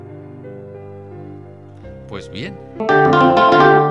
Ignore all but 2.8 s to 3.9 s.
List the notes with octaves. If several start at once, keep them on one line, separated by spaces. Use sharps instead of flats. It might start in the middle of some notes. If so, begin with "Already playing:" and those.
Already playing: A3
D3 G4
F2
F4
C4
A3 F4
D3 F4
G4